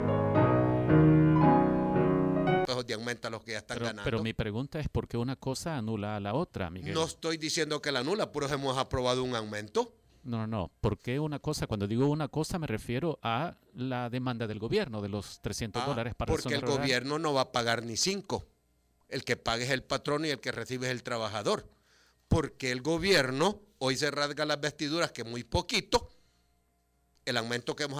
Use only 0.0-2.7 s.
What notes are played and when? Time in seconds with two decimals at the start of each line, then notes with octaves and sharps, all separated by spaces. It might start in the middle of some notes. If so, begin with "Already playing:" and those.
Already playing: G#2 D#3 G#3 B3 D#4
0.08 C#5
0.35 B1 B2 F#3 D#4 D#5
0.88 D#2 D#3 F#3 D#4
1.36 B5
1.41 F#2 C#3 F#3 B3 D#4 G#5
1.94 F#2 D#3 F#3 D#4
2.36 D#5
2.47 F#3 F#5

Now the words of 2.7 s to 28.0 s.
pesos de aumento a los que ya están ganando. Pero mi pregunta es por qué una cosa anula a la otra, Miguel. No estoy diciendo que la anula, pero hemos aprobado un aumento. No, no, no. ¿Por qué una cosa? Cuando digo una cosa me refiero a la demanda del gobierno de los 300 ah, dólares para Porque el gobierno no va a pagar ni cinco. El que pague es el patrón y el que recibe es el trabajador. Porque el gobierno hoy se rasga las vestiduras, que muy poquito, el aumento que hemos